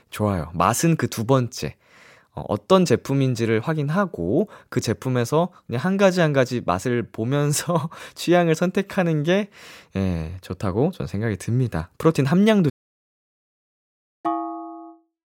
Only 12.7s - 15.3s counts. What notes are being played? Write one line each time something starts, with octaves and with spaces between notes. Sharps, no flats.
E4 F5 G#5 C#6 D#6